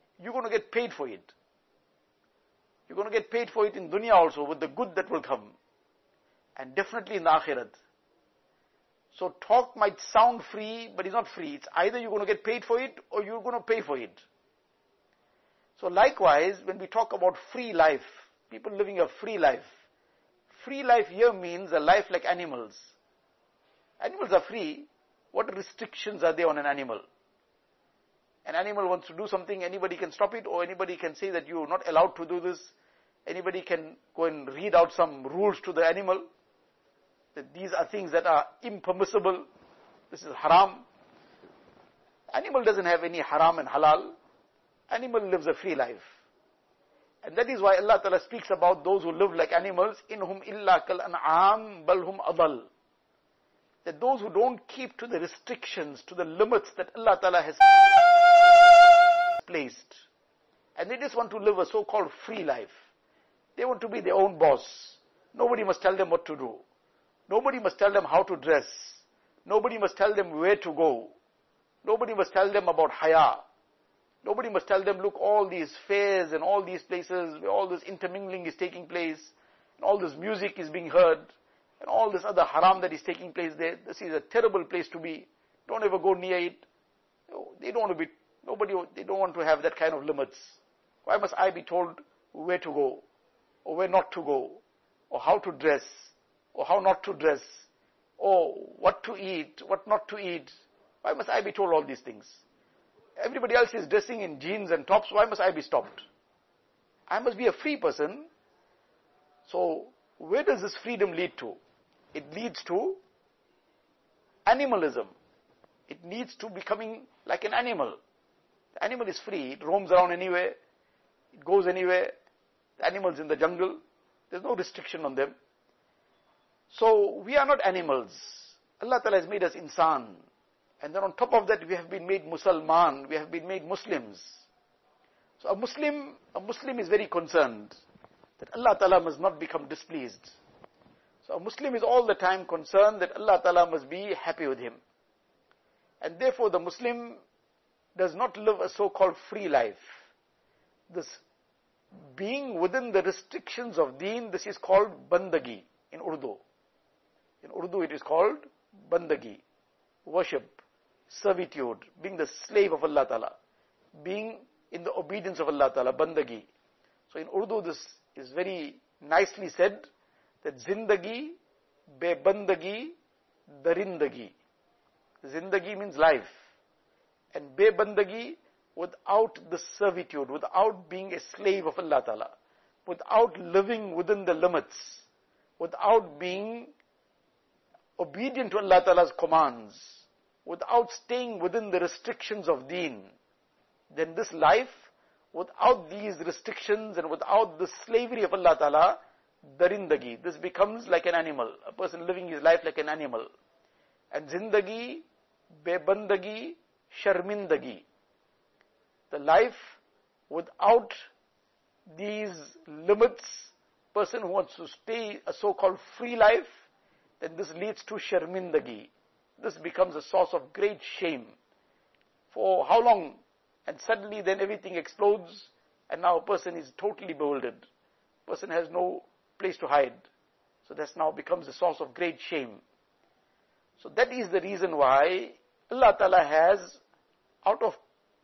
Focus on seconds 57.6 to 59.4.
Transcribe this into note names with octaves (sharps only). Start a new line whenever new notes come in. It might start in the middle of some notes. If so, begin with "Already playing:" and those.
Already playing: G5
F5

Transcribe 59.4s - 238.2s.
placed, and they just want to live a so-called free life. They want to be their own boss. Nobody must tell them what to do. Nobody must tell them how to dress. Nobody must tell them where to go. Nobody must tell them about haya. Nobody must tell them, look, all these fairs and all these places where all this intermingling is taking place, and all this music is being heard, and all this other haram that is taking place there. This is a terrible place to be. Don't ever go near it. They don't want to be, nobody, they don't want to have that kind of limits. Why must I be told where to go, or where not to go, or how to dress, or how not to dress, or what to eat, what not to eat? Why must I be told all these things? Everybody else is dressing in jeans and tops. Why must I be stopped? I must be a free person. So, where does this freedom lead to? It leads to animalism. It leads to becoming like an animal. The animal is free. It roams around anywhere. It goes anywhere. The animals in the jungle. There's no restriction on them. So, we are not animals. Allah Ta'ala has made us insan. And then on top of that, we have been made Musalman, we have been made Muslims. So a Muslim, a Muslim is very concerned that Allah Ta'ala must not become displeased. So a Muslim is all the time concerned that Allah Ta'ala must be happy with him. And therefore the Muslim does not live a so-called free life. This being within the restrictions of deen, this is called bandagi in Urdu. In Urdu it is called bandagi, worship servitude, being the slave of Allah Ta'ala, being in the obedience of Allah Ta'ala, bandagi. So in Urdu this is very nicely said that zindagi, be bandagi, darindagi. Zindagi means life. And be bandagi without the servitude, without being a slave of Allah Ta'ala, without living within the limits, without being obedient to Allah Ta'ala's commands, without staying within the restrictions of deen, then this life, without these restrictions and without the slavery of Allah Ta'ala, darindagi, this becomes like an animal, a person living his life like an animal. And zindagi, bebandagi, sharmindagi. The life without these limits, person who wants to stay a so-called free life, then this leads to sharmindagi this becomes a source of great shame. For how long? And suddenly then everything explodes and now a person is totally bewildered. Person has no place to hide. So this now becomes a source of great shame. So that is the reason why Allah Ta'ala has, out of